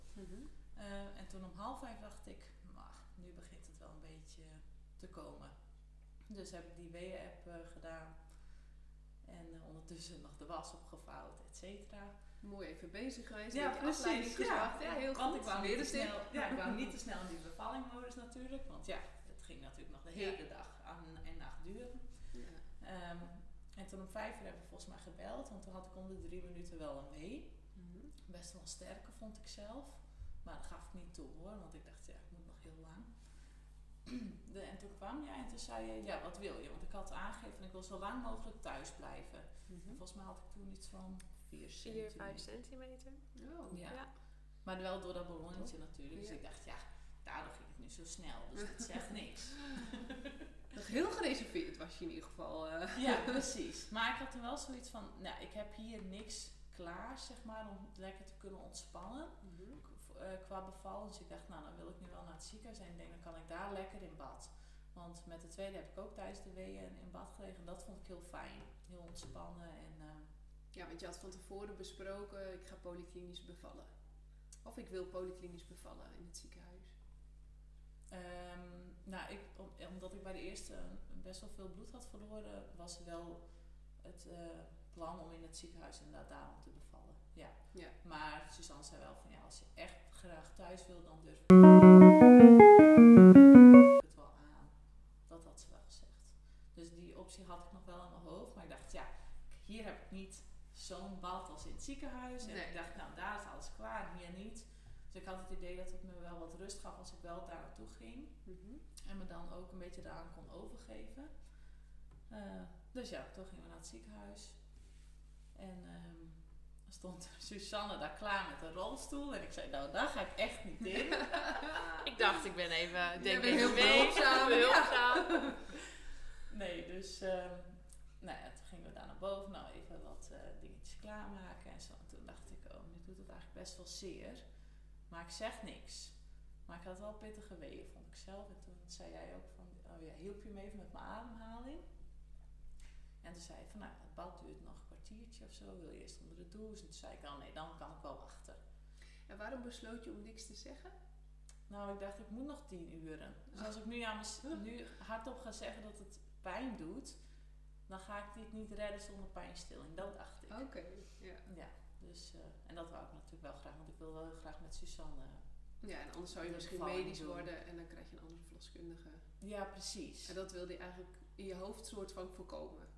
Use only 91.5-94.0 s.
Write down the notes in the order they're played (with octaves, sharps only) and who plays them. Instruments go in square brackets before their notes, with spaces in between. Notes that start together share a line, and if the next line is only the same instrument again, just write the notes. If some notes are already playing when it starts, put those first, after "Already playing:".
Already playing: [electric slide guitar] F#3
D#4
F#3
D#4
B3
A#3
G#4
D#4
A#3
F#3
C#4
B3
C#5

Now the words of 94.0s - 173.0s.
het wel aan. Dat had ze wel gezegd. Dus die optie had ik nog wel in mijn hoofd. Maar ik dacht, ja, hier heb ik niet zo'n bad als in het ziekenhuis. En Nee. ik dacht, nou daar is alles klaar, hier niet. Dus ik had het idee dat het me wel wat rust gaf als ik wel daar naartoe ging. Mhm. En me dan ook een beetje daaraan kon overgeven. Eh, dus ja, toen gingen we naar het ziekenhuis. En ehm, stond Susanne daar klaar met een rolstoel. En ik zei, nou daar ga ik echt niet in. Ik dacht, ik ben even, denk even heel mee. behulpzaam, behulpzaam. Nee, dus ehm, nou ja, toen gingen we daar naar boven. Nou, even wat eh, dingetjes klaarmaken en zo. En toen dacht ik, oh, nu doet het eigenlijk best wel zeer. Maar ik zeg niks. Maar ik had wel pittige weeën, vond ik zelf. En toen zei jij ook van, oh ja, hielp je me even met mijn ademhaling? En toen zei je van, nou, het bad duurt nog kwartiertje of zo? Wil je eerst onder de douche? En toen zei ik, oh nee, dan kan ik wel wachten. En waarom besloot je om niks te zeggen? Nou, ik dacht, ik moet nog tien uren. Dus als ik nu, aan nu hardop ga zeggen dat het pijn doet, dan ga ik dit niet redden zonder pijnstilling. Dat dacht ik. Oké, ja. Ja, dus, eh, en dat wou ik natuurlijk wel graag, want ik wil wel heel graag met Suzanne. Ja, en anders zou je misschien medisch doen. worden en dan krijg je een andere verloskundige. Ja, precies. En dat wilde je eigenlijk in je hoofd soort van voorkomen.